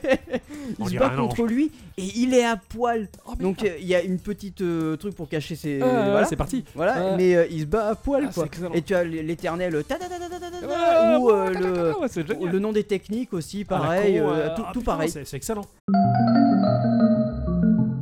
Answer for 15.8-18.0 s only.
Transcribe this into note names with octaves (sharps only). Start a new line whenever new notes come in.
G3
F5
B2
A#3 F#5
E5
C#4 F5
G3
D#5
B2 E5
A#3
A3 D#5
C3
C2
F3
A3
C3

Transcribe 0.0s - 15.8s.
On il se bat contre lui et il est à poil. Oh, Donc euh, il y a une petite euh, truc pour cacher ses. ah, voilà. c'est parti. Voilà, Ouais. mais euh, il se bat à poil Ah, quoi. Et tu as l'éternel ou euh, le, nom des techniques aussi, Ah, pareil, con, euh, euh, tout, ah, tout putain, pareil. C'est excellent.